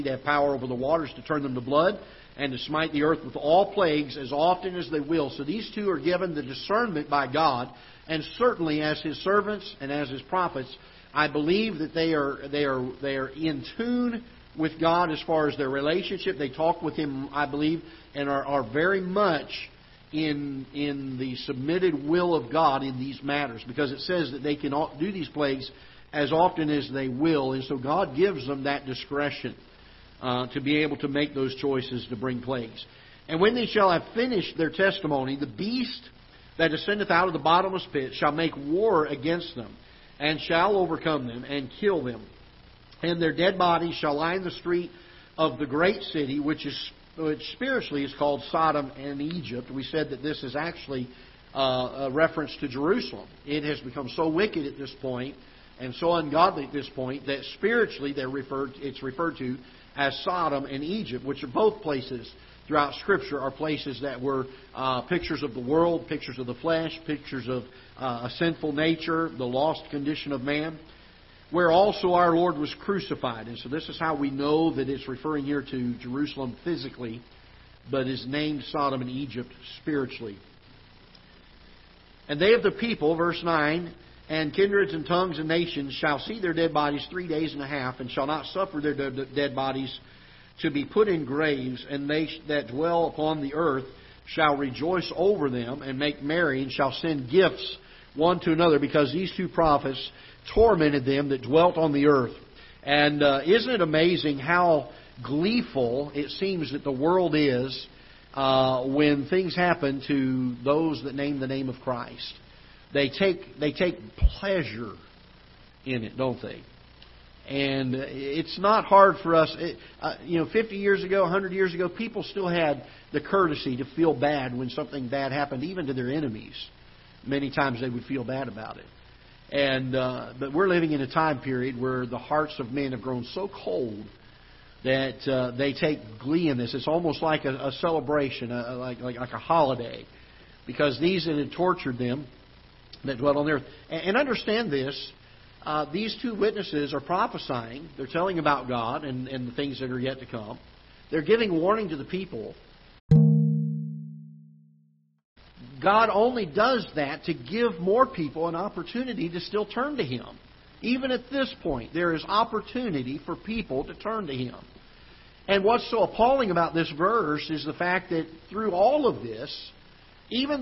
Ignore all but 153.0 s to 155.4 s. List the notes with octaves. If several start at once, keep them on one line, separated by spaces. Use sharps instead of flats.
D#3 A3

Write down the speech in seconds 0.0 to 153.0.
They have power over the waters to turn them to blood and to smite the earth with all plagues as often as they will. So these two are given the discernment by God, and certainly as His servants and as His prophets, I believe that they are they are they are in tune with God as far as their relationship. They talk with Him, I believe, and are, are very much in in the submitted will of God in these matters because it says that they can do these plagues as often as they will. And so God gives them that discretion uh, to be able to make those choices to bring plagues. And when they shall have finished their testimony, the beast that ascendeth out of the bottomless pit shall make war against them, and shall overcome them, and kill them. And their dead bodies shall lie in the street of the great city, which is which spiritually is called Sodom and Egypt. We said that this is actually uh, a reference to Jerusalem. It has become so wicked at this point and so ungodly at this point that spiritually they're referred, it's referred to as Sodom and Egypt, which are both places throughout Scripture are places that were uh, pictures of the world, pictures of the flesh, pictures of uh, a sinful nature, the lost condition of man, where also our Lord was crucified. And so this is how we know that it's referring here to Jerusalem physically, but is named Sodom and Egypt spiritually. And they of the people, verse 9, and kindreds and tongues and nations shall see their dead bodies three days and a half, and shall not suffer their dead bodies to be put in graves, and they that dwell upon the earth shall rejoice over them, and make merry, and shall send gifts one to another, because these two prophets tormented them that dwelt on the earth. And uh, isn't it amazing how gleeful it seems that the world is uh, when things happen to those that name the name of Christ? They take they take pleasure in it, don't they? And it's not hard for us. It, uh, you know, 50 years ago, 100 years ago, people still had the courtesy to feel bad when something bad happened, even to their enemies. Many times they would feel bad about it. And uh, but we're living in a time period where the hearts of men have grown so cold that uh, they take glee in this. It's almost like a, a celebration, a, like, like like a holiday, because these that had tortured them that dwelt on the earth. And understand this uh, these two witnesses are prophesying. They're telling about God and, and the things that are yet to come. They're giving warning to the people.